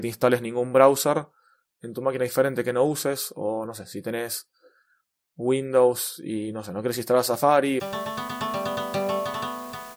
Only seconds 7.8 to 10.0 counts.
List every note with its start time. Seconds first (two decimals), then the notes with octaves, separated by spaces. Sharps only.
7.81 G3
7.93 A3
8.06 A3
8.17 B3
8.29 B3
8.41 A3
8.54 G3
8.65 B3
8.77 B3
8.94 G3
9.09 A3
9.26 B3
9.34 A3
9.42 B3
9.73 B3